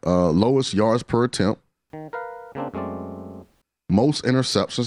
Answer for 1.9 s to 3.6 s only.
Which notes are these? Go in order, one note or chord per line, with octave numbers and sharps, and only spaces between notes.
D#3
A#4 B4 F5
C#3 A#3 C4 D4
F#2 G#3 A3 C4 D5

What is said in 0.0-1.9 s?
Uh, lowest yards per attempt.